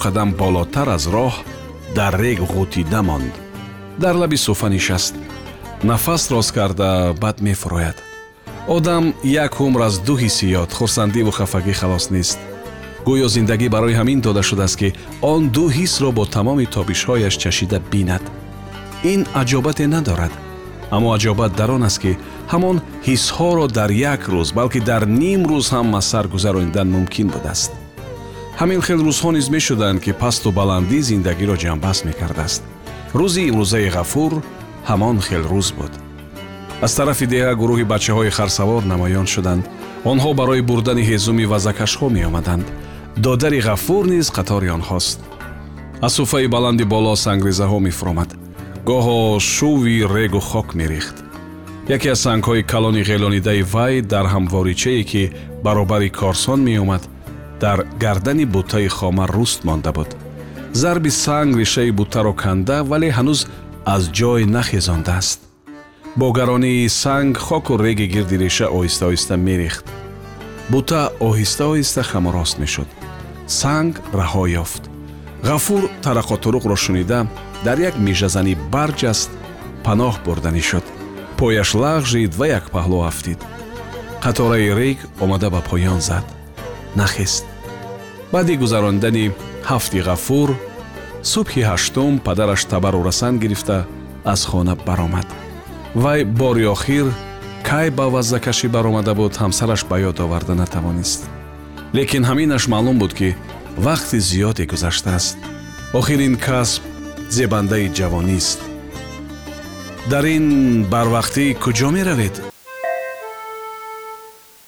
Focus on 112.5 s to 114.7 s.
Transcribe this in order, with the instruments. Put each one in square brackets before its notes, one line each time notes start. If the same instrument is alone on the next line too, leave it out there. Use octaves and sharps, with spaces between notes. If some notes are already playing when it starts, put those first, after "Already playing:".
[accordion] C5
[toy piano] E5 F5
[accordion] A4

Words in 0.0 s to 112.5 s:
қадам болотар аз роҳ дар рег ғутида монд дар лаби суфа нишаст. Нафас рост карда бад мефурояд. Одам як умр аз ду ҳиссиёт хурсандиву хафагӣ халос нест. Гӯё зиндагӣ барои ҳамин дода шудааст ки он ду ҳиссро бо тамоми тобишҳояш чашида бинад. Ин аҷобате надорад. Аммо аҷобат дар он аст ки ҳамон ҳиссҳоро дар як рӯз балки дар ним рӯз ҳам аз сар гузаронидан мумкин будааст ҳамин хел рӯзҳо низ мешуданд ки пасту баландӣ зиндагиро ҷамъбаст мекардааст. Рӯзи имрӯзаи ғафур ҳамон хел рӯз буд. Аз тарафи деҳа гурӯҳи бачаҳои харсавор намоён шуданд. Онҳо барои бурдани ҳезуми вазакашҳо меомаданд. Додари ғафур низ қатори онҳост. Аз суфаи баланди боло сангрезаҳо мефуромад гоҳо шуви регу хок мерехт. Яке аз сангҳои калони ғелонидаи вай дар ҳамворичае ки баробари корсон меомад дар гардани буттаи хома руст монда буд. Зарби санг ришаи буттаро канда вале ҳанӯз аз ҷой нахезондааст. Бо гаронии санг хоку реги гирди реша оҳиста оҳиста мерехт. Бута оҳиста оҳиста хамрост мешуд. Санг раҳо ёфт. Ғафур тарақотуруқро шунида дар як межазанӣ барҷаст паноҳ бурданӣ шуд. Пояш лағжид ва як паҳлӯ афтид қатораи рег омада ба поён зад нахест. Баъди гузарондани ҳафти ғафур субҳи ҳаштум падараш табару расан гирифта аз хона баромад. Вай бори охир кай ба ваззакашӣ баромада буд ҳамсараш ба ёд оварда натавонист. Лекин ҳаминаш маълум буд ки вақти зиёде гузаштааст охир ин касб зебандаи ҷавонист дар ин барвақтӣ куҷо меравед?